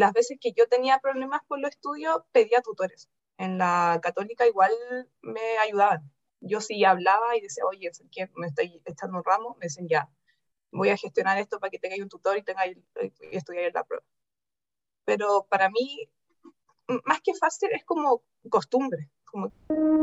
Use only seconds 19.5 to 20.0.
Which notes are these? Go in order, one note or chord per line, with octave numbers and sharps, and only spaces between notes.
D#4